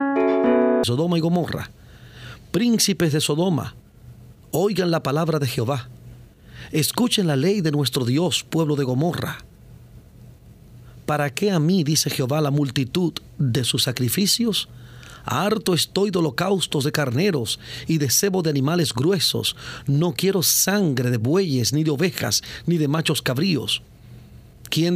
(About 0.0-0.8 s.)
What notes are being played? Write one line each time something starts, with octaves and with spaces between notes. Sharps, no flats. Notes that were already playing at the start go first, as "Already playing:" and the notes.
Already playing: C#4
F#4 A4 E5
B3 F#4 A4 E5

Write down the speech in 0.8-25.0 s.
Sodoma y Gomorra. Príncipes de Sodoma, oigan la palabra de Jehová. Escuchen la ley de nuestro Dios, pueblo de Gomorra. ¿Para qué a mí, dice Jehová, la multitud de sus sacrificios? Harto estoy de holocaustos de carneros y de cebo de animales gruesos. No quiero sangre de bueyes, ni de ovejas, ni de machos cabríos. ¿Quién